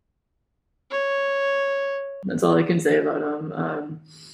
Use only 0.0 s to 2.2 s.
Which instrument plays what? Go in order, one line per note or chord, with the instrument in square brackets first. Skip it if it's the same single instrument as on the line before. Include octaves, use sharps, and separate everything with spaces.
[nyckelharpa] C#5